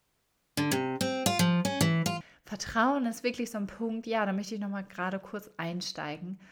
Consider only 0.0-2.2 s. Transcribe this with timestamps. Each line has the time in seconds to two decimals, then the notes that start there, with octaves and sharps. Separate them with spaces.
0.57 D3
0.71 C3
1.01 C4
1.26 F4
1.39 F3
1.65 C#4
1.81 E3
2.06 F4